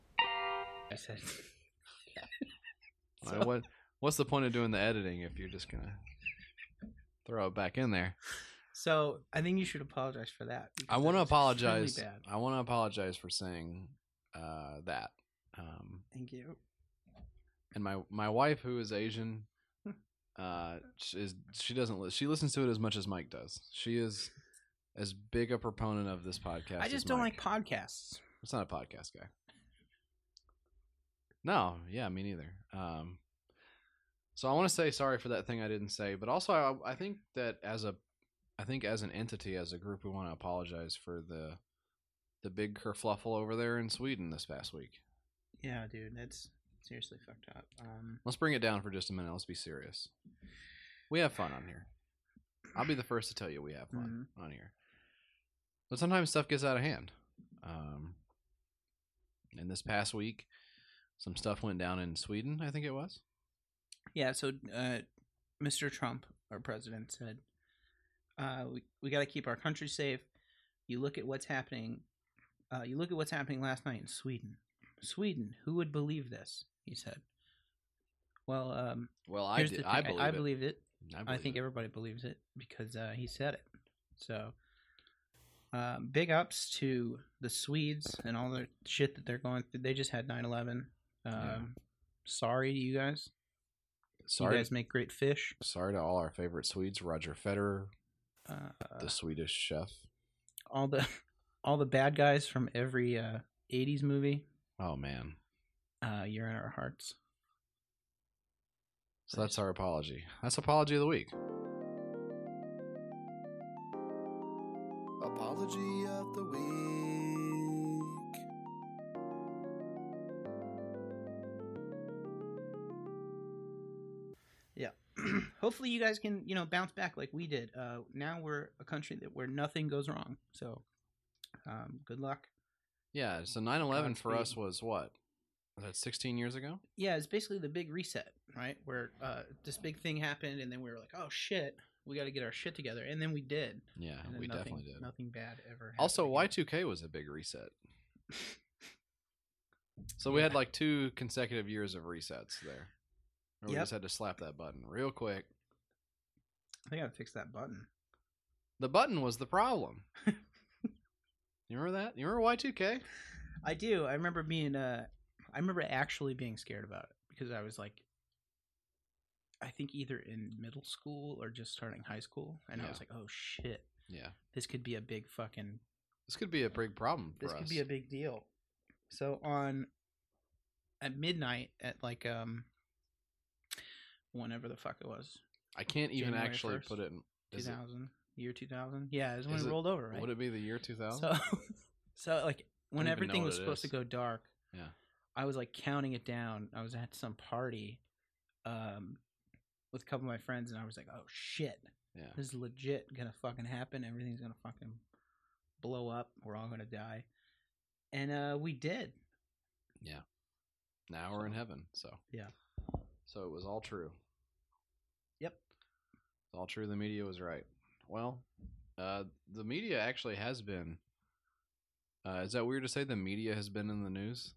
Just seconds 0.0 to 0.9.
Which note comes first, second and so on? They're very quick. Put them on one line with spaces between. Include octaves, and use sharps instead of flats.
A#5 B4 G4 F5